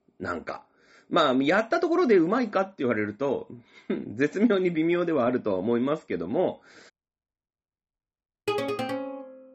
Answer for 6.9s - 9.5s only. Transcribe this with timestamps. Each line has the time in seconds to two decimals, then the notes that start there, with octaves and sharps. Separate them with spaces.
8.48 G#4
8.58 C#4
8.68 G#4
8.79 C4
8.89 C#4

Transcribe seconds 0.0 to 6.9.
なんか。まあ、やったところでうまいかって言われると、絶妙に微妙ではあるとは思いますけども、